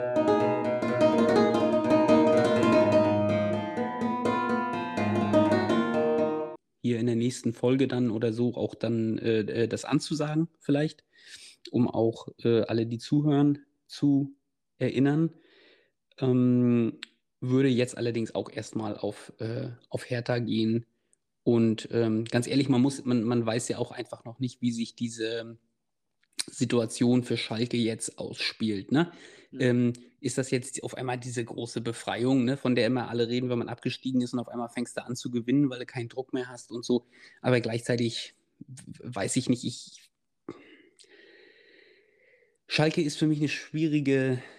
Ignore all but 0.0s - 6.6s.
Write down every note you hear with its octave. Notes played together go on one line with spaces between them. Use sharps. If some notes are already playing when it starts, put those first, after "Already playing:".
Already playing: B2
D#4
G#4
B2
B2
F4
B2
D#4
A#3
F4
F#4
D#4 G#4
F4
D#4
D#4
B2
D#4
A#3 D#4
D#4
B2 F#4
F4
B2
F4
D#4
G#2
D#4
G#2
F3
F3
B3
B3
B3 F4
B3
F3
G#2 F4
F4
F3
D#4
G#2
F#4
D#2 F4
D#3
D#4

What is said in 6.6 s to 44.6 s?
hier in der nächsten Folge dann oder so auch dann äh, äh, das anzusagen vielleicht, um auch äh, alle, die zuhören, zu erinnern. Ähm, würde jetzt allerdings auch erstmal auf, äh, auf Hertha gehen. Und ähm, ganz ehrlich, man muss, man, man weiß ja auch einfach noch nicht, wie sich diese Situation für Schalke jetzt ausspielt. Ne? Mhm. Ähm, ist das jetzt auf einmal diese große Befreiung, ne, von der immer alle reden, wenn man abgestiegen ist und auf einmal fängst du an zu gewinnen, weil du keinen Druck mehr hast und so. Aber gleichzeitig weiß ich nicht, ich. Schalke ist für mich eine schwierige,